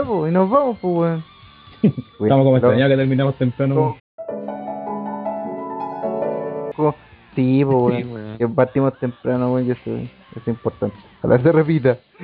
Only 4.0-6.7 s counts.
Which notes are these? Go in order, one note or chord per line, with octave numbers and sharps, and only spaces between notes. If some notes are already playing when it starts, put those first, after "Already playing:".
E5
C#3 G#3 B4 D5
D5 F#5
E5 G#5
C#3 G#3 G#5 B5
F#5 A5
E5 G#5
C#3 F#3 A3
B5
A5
G#5
F#5
C#3 F#3 A3 C#5 E5
B4 D5
A4 C#5